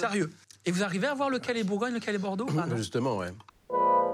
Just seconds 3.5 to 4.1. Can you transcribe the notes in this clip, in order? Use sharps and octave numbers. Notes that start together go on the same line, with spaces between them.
A#2 F3 G#3 B4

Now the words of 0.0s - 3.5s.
sérieux. Et vous arrivez à voir lequel est Bourgogne, lequel est Bordeaux Ah, non. Justement, ouais.